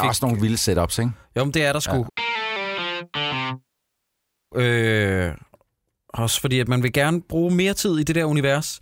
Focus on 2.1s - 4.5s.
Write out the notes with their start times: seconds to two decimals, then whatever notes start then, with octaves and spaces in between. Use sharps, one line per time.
2.18 A#3
2.35 A3
2.56 G3
2.78 F3
3.15 D3
3.31 C3